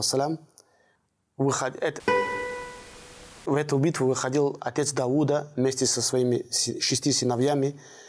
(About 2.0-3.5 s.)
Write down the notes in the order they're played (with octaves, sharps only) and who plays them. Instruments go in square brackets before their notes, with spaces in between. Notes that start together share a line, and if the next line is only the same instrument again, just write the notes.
[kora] B4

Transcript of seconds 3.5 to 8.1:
в эту битву выходил отец Давуда вместе со своими шести сыновьями.